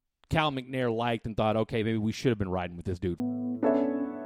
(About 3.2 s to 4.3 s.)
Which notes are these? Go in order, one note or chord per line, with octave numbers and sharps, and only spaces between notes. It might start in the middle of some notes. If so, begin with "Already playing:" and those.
Already playing: A2 E3 A3 B3
B3 C#4 D4 A4 C#5 E5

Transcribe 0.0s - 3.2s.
Cal McNair liked and thought, okay, maybe we should have been riding with this dude